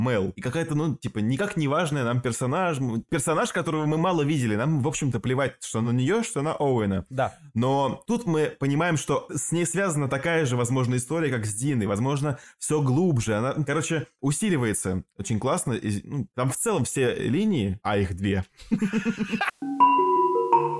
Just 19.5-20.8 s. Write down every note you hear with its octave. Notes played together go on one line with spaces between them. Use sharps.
C#4
C#4 B5
F#4
F4
A#4
F4 A#5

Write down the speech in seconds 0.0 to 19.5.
Мел. И какая-то, ну, типа, никак не важная нам персонаж, персонаж, которого мы мало видели. Нам, в общем-то, плевать, что на нее, что на Оуэна. Да. Но тут мы понимаем, что с ней связана такая же, возможно, история, как с Диной. Возможно, все глубже. Она, короче, усиливается очень классно. И, ну, там в целом все линии, а их две,